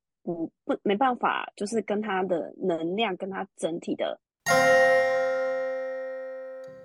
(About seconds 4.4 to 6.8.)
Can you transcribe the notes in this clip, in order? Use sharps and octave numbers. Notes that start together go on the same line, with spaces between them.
C4 F5 A#5